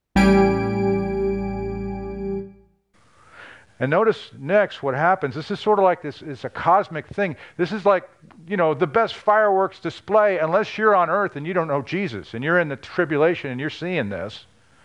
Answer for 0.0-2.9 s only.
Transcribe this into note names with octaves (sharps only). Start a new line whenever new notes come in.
A1 G3 G4 G#5 D7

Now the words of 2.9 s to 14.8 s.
And notice next what happens. This is sort of like this is a cosmic thing. This is like, you know, the best fireworks display unless you're on earth and you don't know Jesus and you're in the tribulation and you're seeing this.